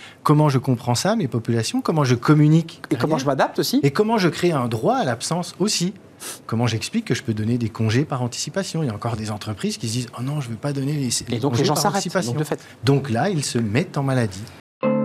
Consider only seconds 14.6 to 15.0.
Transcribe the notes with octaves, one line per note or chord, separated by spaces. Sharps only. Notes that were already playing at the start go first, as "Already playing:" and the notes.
D3 A3 C4 C5